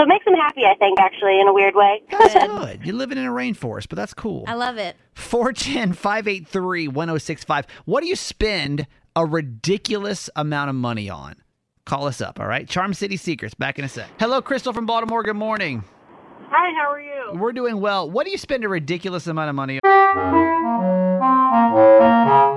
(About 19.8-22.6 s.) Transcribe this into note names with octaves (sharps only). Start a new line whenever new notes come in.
G4
F#2
E4
A#3
F#3
C4
A#3
A2
A#3
C#3